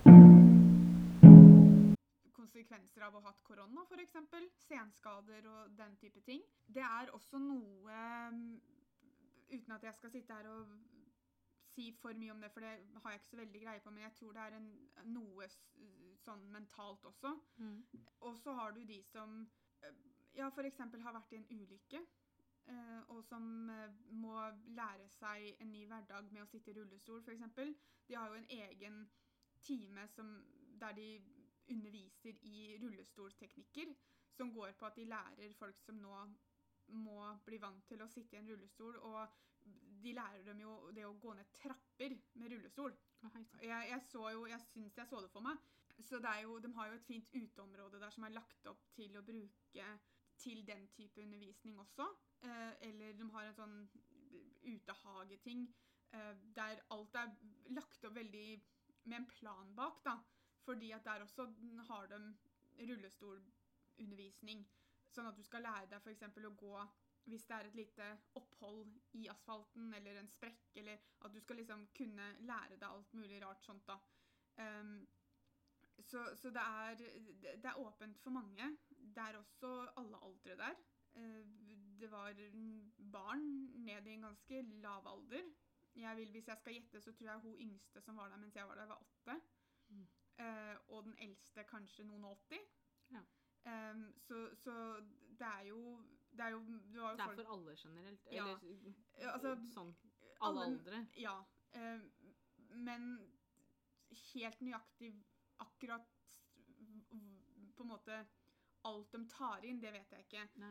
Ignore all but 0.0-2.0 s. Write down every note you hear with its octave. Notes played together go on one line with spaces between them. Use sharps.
F3 A#3 D4
E3 G#3 C#4